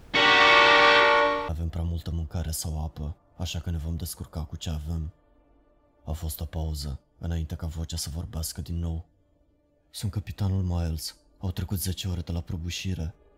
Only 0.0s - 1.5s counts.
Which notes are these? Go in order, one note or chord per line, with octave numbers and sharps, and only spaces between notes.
D4 F#4 G4 A#4 C#6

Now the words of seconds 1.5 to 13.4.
avem prea multă mâncare sau apă, așa că ne vom descurca cu ce avem. A fost o pauză, înainte ca vocea să vorbească din nou. Sunt capitanul Miles. Au trecut 10 ore de la prăbușire.